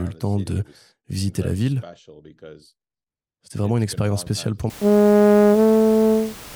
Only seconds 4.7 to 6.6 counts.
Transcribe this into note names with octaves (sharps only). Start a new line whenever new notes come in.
G#3
A3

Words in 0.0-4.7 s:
eu le temps de visiter la ville, c'était vraiment une expérience spéciale pour